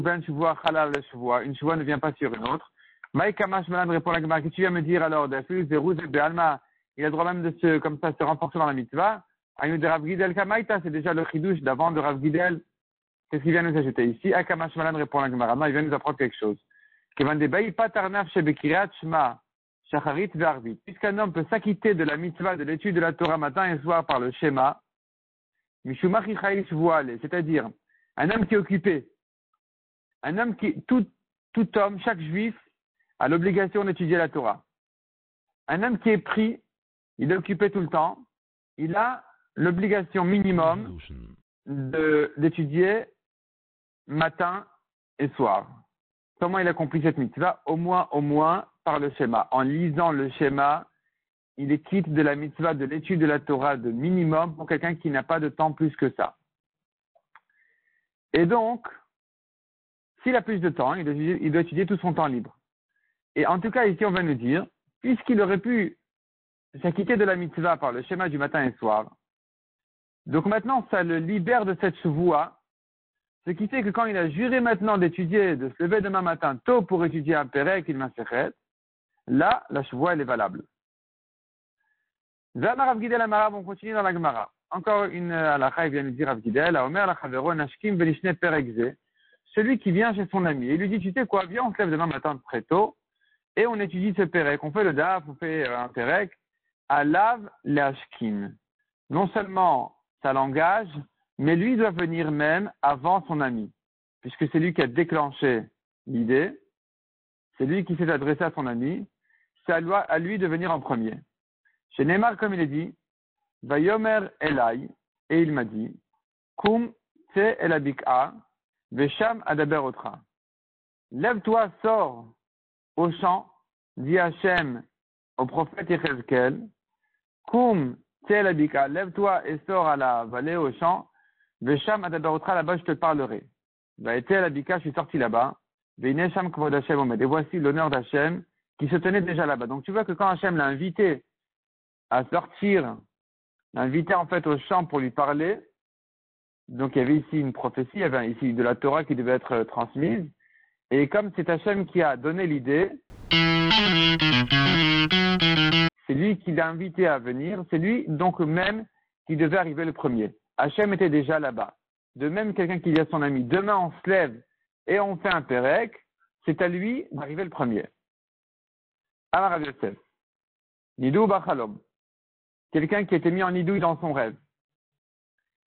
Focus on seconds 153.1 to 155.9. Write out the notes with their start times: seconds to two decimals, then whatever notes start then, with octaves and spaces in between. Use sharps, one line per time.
153.33 E3
153.71 A3
153.78 G#3
153.86 F#3
153.92 E3
154.22 D#3
154.32 B2
154.52 C#3
154.66 F#3
154.74 E3
154.82 D#3
155.12 F#3
155.42 E3
155.57 D#3
155.72 E3